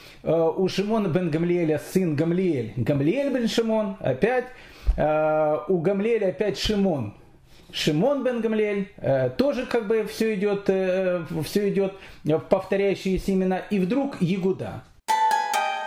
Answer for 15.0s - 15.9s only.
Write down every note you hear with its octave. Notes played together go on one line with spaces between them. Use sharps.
B4 A5
G#5
D#5 G5